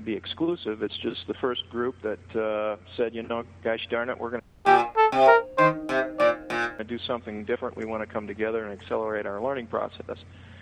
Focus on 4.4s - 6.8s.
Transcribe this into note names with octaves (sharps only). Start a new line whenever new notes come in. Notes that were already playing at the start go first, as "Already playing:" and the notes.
A#2 G4
A4
C3
A#4
D#3 C5
C3
A#2 D5
A#2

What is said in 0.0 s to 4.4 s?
be exclusive. It's just the first group that uh, said, you know, gosh darn it, we're going